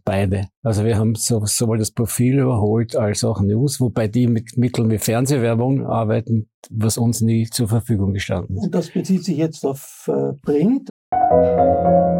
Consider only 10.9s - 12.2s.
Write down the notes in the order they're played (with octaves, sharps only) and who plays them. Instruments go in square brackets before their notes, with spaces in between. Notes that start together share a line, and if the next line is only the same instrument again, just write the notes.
[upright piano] F#5
F5
F2 B4 D#5
F2 C#5 F5
F3 C#5 F5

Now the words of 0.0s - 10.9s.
beide. Also wir haben so, sowohl das Profil überholt als auch News, wobei die mit Mitteln wie Fernsehwerbung arbeiten, was uns nie zur Verfügung gestanden ist. Und das bezieht sich jetzt auf äh, Print,